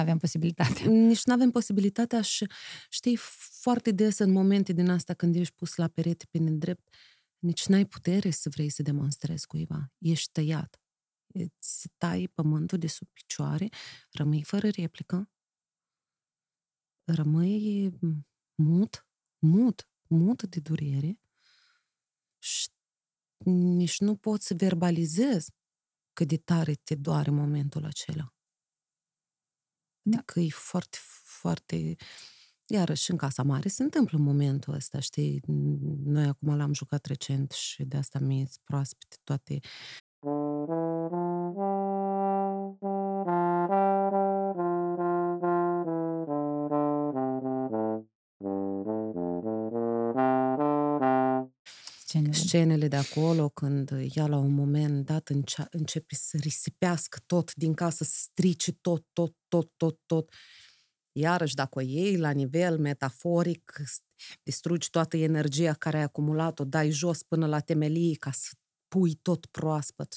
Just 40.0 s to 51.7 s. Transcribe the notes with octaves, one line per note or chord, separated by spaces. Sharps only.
D3
E3
F3
G3
G3
F3
G3
G3
F3
F3
F3
E3
D3
D3
C3
C3
A2
G2
A2
F2
A2
A#2
C3
D3
C3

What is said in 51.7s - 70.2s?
scenele. scenele de acolo, când ea la un moment dat înce- începe să risipească tot din casă, să strice tot, tot, tot, tot, tot. Iarăși, dacă o iei la nivel metaforic, distrugi toată energia care ai acumulat-o, dai jos până la temelii ca să pui tot proaspăt